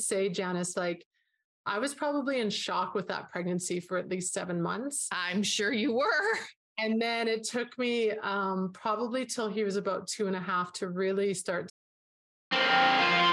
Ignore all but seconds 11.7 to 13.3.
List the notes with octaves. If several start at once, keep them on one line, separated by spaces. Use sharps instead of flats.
A#3 C4
F4 C5